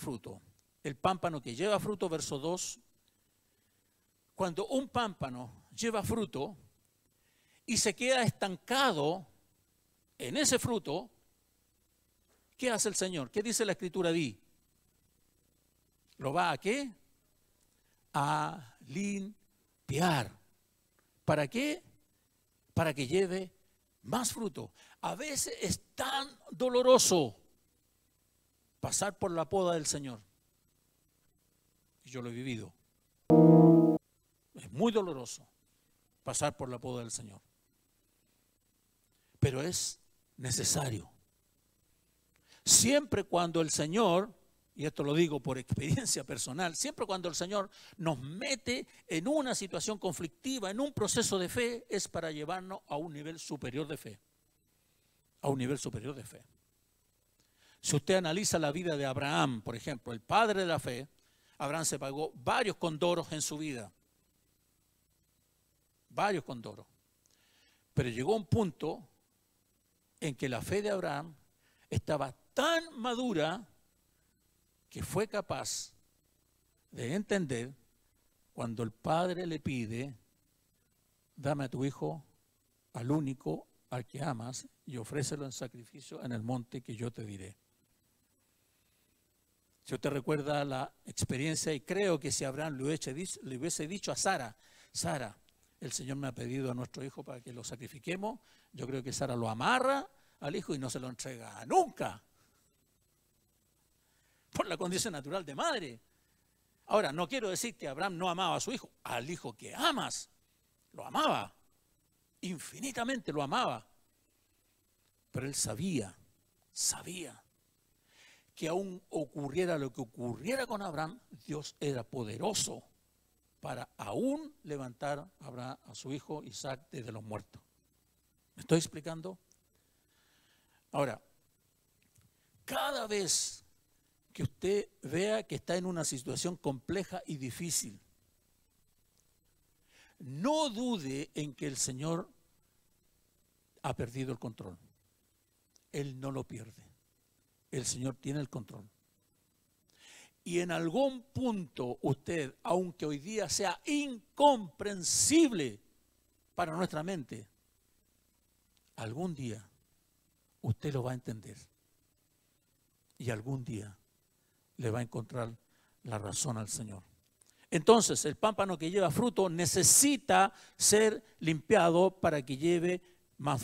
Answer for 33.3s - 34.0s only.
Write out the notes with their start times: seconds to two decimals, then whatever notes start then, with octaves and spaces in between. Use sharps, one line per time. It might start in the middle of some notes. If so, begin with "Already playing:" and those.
Already playing: E3 A#3 D#4
33.49 E4